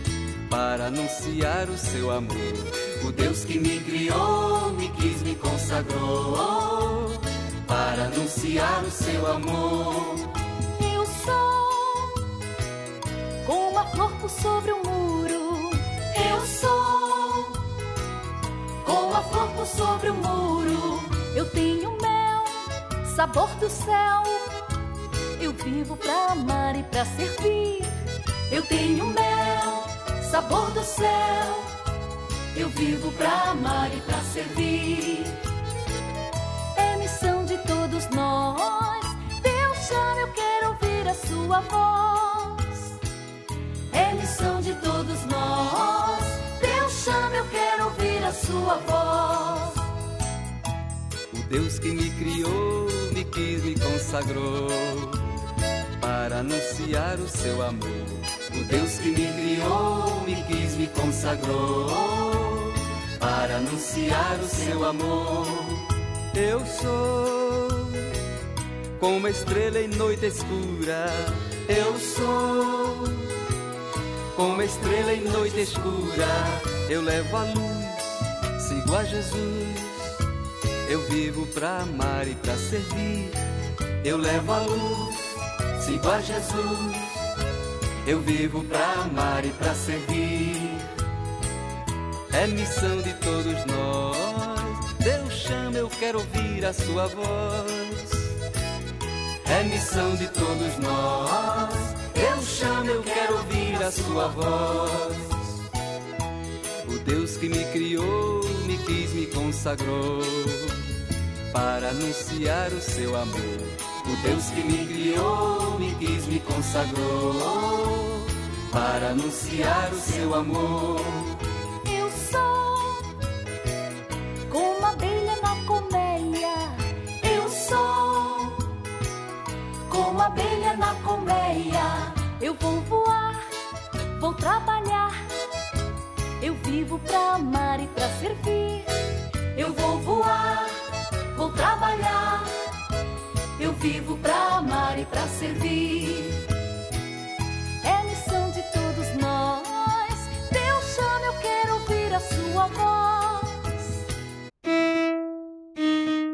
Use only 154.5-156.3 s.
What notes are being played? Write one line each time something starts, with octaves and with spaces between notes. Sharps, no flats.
E4
D#4